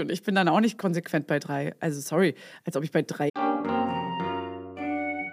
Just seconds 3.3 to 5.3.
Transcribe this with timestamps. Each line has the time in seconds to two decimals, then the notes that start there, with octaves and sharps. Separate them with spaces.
3.36 A#3 C#4 D4 G4
3.65 F#2 A#3 C4 A#5
3.87 C3 F3 F#3 A#5
4.20 F#2 F4
4.77 D4 D5 F#5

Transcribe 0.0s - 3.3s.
und ich bin dann auch nicht konsequent bei drei. Also sorry, als ob ich bei drei